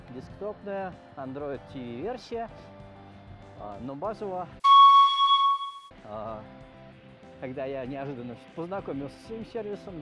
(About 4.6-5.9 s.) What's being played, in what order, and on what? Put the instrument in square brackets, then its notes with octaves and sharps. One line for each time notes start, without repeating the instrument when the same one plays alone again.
[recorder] C#6